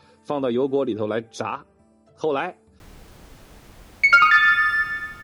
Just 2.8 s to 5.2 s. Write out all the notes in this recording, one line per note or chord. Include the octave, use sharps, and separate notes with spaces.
C#7
F6
D#6
A6